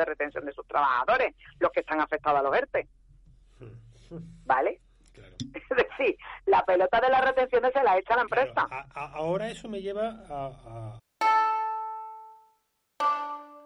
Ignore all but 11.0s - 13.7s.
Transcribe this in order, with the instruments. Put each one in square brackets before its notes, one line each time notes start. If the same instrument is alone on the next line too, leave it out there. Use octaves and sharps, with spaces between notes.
[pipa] A4
D4